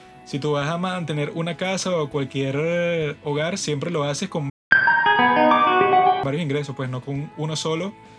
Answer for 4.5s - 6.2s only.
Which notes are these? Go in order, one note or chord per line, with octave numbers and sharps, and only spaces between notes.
G6
A#5
G#4
B3
D#4
D6
F#4
G4
F#5
G5